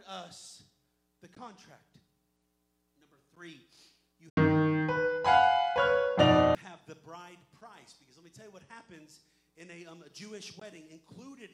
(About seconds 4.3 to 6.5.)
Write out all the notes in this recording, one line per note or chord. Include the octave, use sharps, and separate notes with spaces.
D#3
B4
F5 F#5 G#5 B5
B4 C#5 F6
F2 B2 D#4 D5 F7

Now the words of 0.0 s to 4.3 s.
us the contract. Number three, you